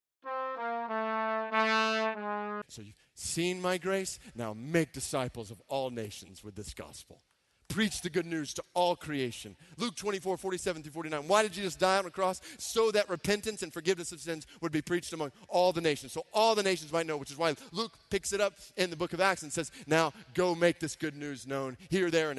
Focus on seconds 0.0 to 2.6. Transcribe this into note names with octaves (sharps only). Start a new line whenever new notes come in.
C4
A#3
A3
A3
G#3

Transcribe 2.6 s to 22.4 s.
So you've seen my grace, now make disciples of all nations with this gospel preach the good news to all creation. Luke 24, 47 through 49. Why did Jesus die on the cross? So that repentance and forgiveness of sins would be preached among all the nations. So all the nations might know, which is why Luke picks it up in the book of Acts and says, Now go make this good news known here, there, and